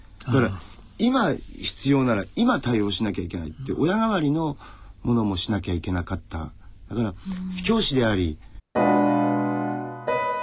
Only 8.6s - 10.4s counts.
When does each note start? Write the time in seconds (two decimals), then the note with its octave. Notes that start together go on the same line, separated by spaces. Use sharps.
8.75 B2 G#3 D4 F4 B4 D#5
10.07 B4 D#5